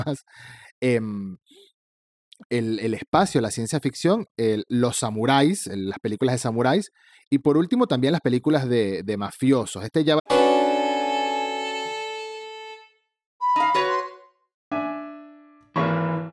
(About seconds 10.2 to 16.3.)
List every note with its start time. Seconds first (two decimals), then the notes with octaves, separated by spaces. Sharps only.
10.30 C#4 D4 F#4 A4 B4 G#5
13.41 B5
13.56 D#4 F5
13.74 F#4 B4 C#5
13.88 C6
14.71 D4 E5 G#5
15.76 G#1 E3 A#3 C#6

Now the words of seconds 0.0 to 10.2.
más, em, el, espacio, la ciencia ficción, los samuráis, las películas de samuráis, y por último también las películas de, mafiosos. Este ya